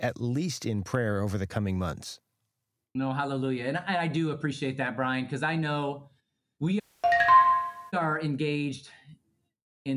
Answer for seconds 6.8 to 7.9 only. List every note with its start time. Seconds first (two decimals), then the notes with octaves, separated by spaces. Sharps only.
7.04 F5
7.12 A#6
7.20 G#6
7.28 C6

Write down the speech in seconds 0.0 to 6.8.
at least in prayer over the coming months. No, hallelujah. And I, I do appreciate that, Brian, because I know we